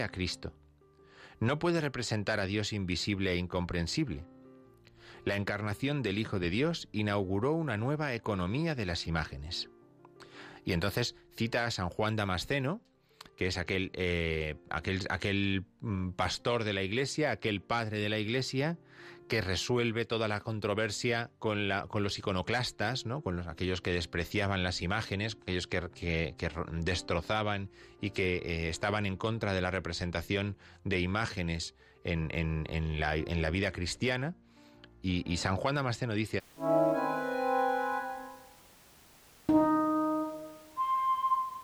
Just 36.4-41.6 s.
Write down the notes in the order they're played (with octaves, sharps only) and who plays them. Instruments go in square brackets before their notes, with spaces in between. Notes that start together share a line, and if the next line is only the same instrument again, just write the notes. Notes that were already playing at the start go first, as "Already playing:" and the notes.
[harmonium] D#3 C#4 E4
C4 B4 G#5
[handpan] D#4
[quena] C6